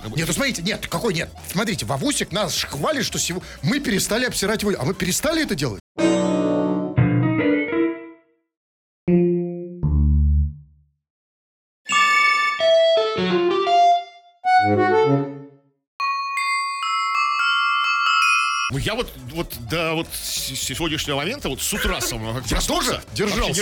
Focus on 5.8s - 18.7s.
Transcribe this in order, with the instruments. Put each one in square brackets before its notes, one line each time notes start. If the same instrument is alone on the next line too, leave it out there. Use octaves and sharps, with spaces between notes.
[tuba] B1 [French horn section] D3 F#3 [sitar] D#4 [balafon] E4 D5
[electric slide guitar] B2 D3 F3
D#4
D4 A#4 B4 C#5 D5
A4
E4 A#4
[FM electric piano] F3
D2
[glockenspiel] D6 E7 F7 [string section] A6 C#7
[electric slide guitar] E5
A4
F#3
F4
G4
F5
[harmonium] F#5
G#2
F#4
A4
C#3
[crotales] C#6
C7
E6
D6
F6
D6
E6
D#7